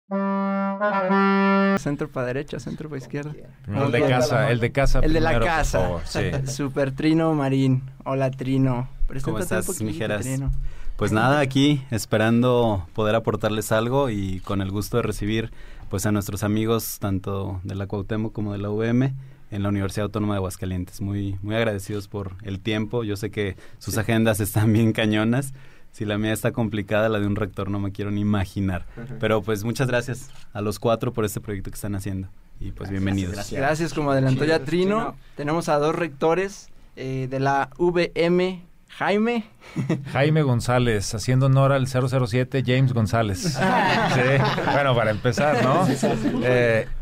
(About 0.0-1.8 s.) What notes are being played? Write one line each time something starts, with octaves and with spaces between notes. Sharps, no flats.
G3
G#3
G3
F#3
G3